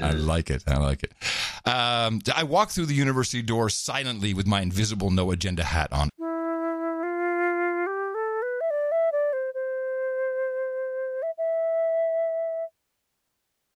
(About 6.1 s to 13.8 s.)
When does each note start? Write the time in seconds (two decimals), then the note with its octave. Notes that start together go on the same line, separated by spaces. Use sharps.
6.19 E4
7.03 F4
7.87 G4
8.15 A4
8.42 B4
8.61 E5
8.70 D5
8.92 E5
9.12 D5
9.33 C5
9.54 C5
11.22 E5
11.38 E5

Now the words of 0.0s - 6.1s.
I like it. I like it. Um, I walk through the university door silently with my invisible no agenda hat on